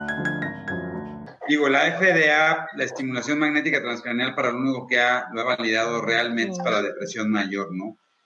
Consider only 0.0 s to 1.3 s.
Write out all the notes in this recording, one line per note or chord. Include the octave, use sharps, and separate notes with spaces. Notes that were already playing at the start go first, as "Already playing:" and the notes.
Already playing: D2 F#6
G#6
D3 F3
G#6
G#1 A#6
F#2 F3 G#6
D2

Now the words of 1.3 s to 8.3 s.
digo, la FDA, la estimulación magnética transcranial para lo único que ha, lo ha validado realmente es para depresión mayor, ¿no?